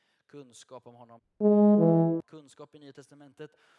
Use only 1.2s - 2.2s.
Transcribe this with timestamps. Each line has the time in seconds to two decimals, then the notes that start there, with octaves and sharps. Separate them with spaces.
1.41 G#3
1.79 E3